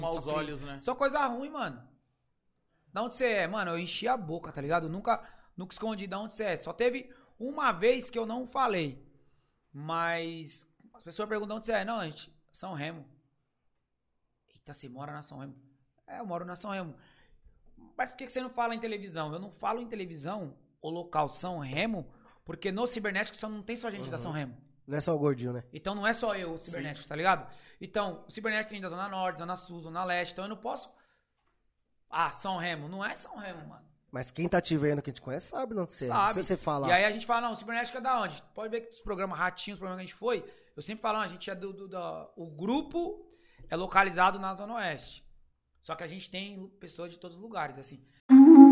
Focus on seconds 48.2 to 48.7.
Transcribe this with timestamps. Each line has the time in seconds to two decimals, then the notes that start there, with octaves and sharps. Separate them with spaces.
48.30 C4
48.38 C#4
48.47 E4
48.55 C#4